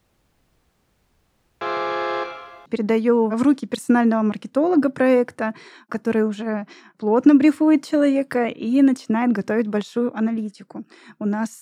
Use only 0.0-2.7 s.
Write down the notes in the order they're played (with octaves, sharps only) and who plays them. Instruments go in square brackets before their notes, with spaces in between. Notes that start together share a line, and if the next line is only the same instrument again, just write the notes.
[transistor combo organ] F4 G#4 C5 E5 D6